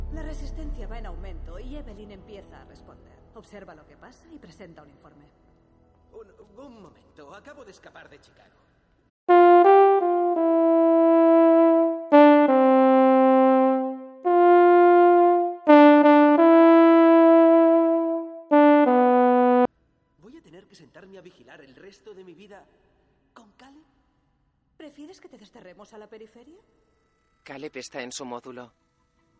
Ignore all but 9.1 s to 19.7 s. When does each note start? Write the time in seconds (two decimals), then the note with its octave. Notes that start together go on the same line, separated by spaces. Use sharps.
9.29 F4
9.64 G4
10.01 F4
10.36 E4
12.12 D4
12.49 C4
14.26 F4
15.68 D4
16.04 D4
16.38 E4
18.51 D4
18.86 B3